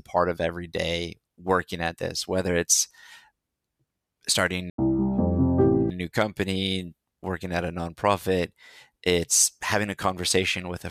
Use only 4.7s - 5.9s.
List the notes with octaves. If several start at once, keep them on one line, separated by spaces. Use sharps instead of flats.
C2
G3
F2
C3
A1 G4